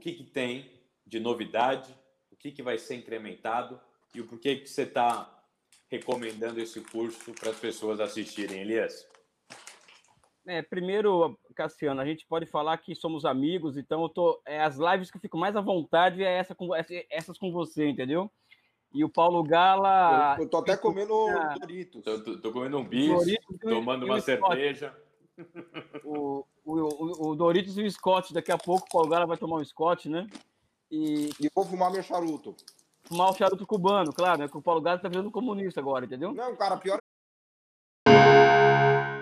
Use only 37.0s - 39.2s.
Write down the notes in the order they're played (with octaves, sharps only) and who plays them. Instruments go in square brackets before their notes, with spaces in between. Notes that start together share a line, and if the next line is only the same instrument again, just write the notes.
[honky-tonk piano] C#2